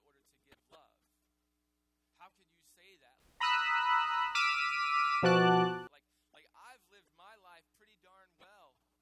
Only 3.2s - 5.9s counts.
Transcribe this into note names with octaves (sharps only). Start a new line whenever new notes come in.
A#5 B5 D#6 E6 F#6
D6 E6 F6 B6 D#7
B2 F3 F#4 A5 D6 F#6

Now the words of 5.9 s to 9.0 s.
Like like I've lived my life pretty darn well